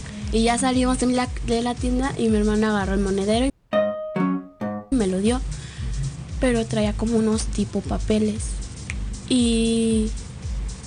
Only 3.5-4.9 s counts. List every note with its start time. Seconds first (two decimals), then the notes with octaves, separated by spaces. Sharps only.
3.73 G#2 D#5
4.16 F#3 C#4
4.61 G#2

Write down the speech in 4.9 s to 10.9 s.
me lo dio. Pero traía como unos tipo papeles. Y.